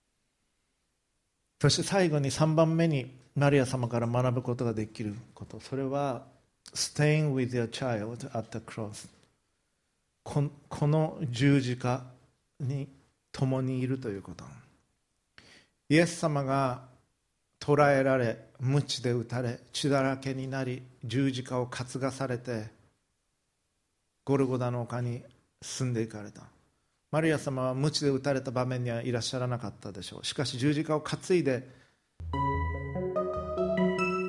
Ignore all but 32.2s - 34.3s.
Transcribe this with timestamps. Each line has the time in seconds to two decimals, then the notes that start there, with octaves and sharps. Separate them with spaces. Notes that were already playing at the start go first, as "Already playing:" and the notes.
Already playing: E2
32.33 C#3 B5
32.54 E2
32.74 C#3
32.95 F#3
33.16 F#3 D#5
33.33 D#2 D#5
33.57 F#3 E5
33.77 F#3 B5
33.98 F#3 E6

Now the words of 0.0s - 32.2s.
そして最後に3番目にマリア様から学ぶことができること。それは staying with your child at the cross ここの十字架に共にいるということ。イエス様が捕らえられ鞭で打たれ血だらけになり十字架を担がされてゴルゴダの丘に進んでいかれた。マリア様は鞭で打たれた場面にはいらっしゃらなかったでしょう。しかし十字架を担いで